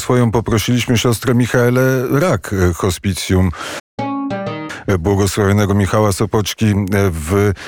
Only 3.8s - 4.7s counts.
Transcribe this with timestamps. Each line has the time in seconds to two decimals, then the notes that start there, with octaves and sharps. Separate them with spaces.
3.99 C#4
4.30 G3
4.46 D#3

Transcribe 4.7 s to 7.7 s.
błogosławionego Michała Sopoczki w